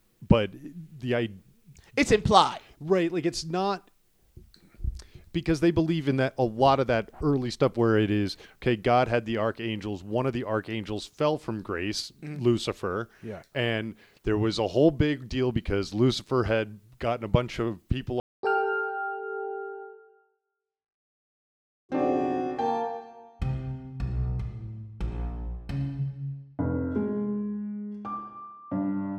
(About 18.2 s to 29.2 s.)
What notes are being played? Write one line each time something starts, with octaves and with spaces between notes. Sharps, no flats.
G4 A4 G5 F6
B1 F2 C#3 C4 D4 F#4
A#3 G5 A5
C3
B1
A2
A#1
C#3
F1
G#3
D6
G2